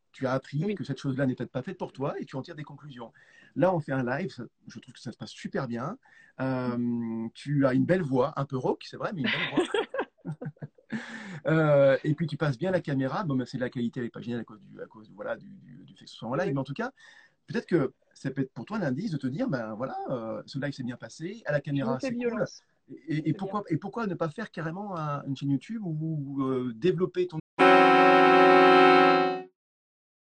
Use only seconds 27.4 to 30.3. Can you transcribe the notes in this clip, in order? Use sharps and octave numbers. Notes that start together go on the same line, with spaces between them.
E3 F#3 C4 C#4 F#4